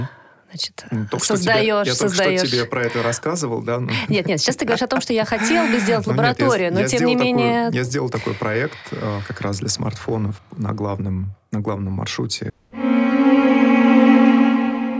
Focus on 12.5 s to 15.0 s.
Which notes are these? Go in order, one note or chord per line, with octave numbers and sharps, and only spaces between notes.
A#3 C4 C#4